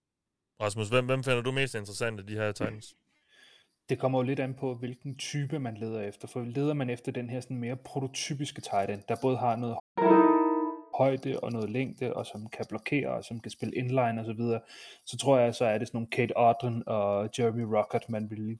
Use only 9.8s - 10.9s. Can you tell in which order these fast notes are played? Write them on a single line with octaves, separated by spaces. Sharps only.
A#4 E4 A4 D#4